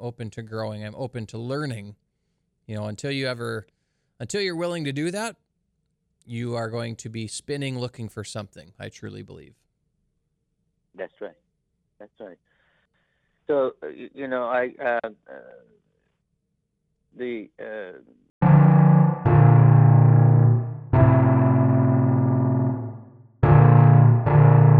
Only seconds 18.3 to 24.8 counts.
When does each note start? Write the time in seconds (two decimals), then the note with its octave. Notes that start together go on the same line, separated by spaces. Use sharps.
18.42 D3 F3
19.26 A#2 D3
20.93 A2 C3
23.43 A#2 D3
24.26 A#2 D3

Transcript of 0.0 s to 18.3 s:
open to growing, I'm open to learning. You know, until you ever until you're willing to do that, you are going to be spinning looking for something. I truly believe. That's right. That's right. So uh, you know, I uh, uh, the uh,